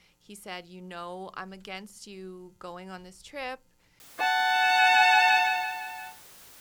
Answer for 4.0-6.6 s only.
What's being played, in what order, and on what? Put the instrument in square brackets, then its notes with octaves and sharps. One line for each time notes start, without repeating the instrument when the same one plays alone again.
[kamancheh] F#5 A5